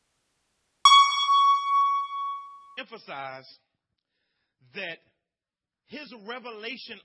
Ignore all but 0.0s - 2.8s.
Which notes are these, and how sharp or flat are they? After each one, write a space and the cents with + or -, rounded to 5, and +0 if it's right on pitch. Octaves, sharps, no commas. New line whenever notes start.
C#6 +15